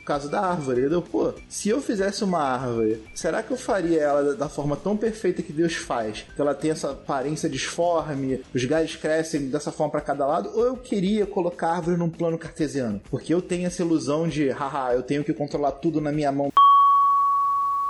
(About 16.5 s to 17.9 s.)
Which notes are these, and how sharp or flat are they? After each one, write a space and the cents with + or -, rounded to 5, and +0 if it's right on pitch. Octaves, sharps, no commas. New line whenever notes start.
C#6 +20